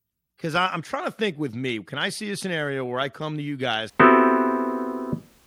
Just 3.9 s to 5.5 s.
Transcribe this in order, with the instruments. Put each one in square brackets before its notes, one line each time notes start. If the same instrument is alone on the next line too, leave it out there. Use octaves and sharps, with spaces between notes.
[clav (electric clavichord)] B3 C4 E4 F#4 G4 A4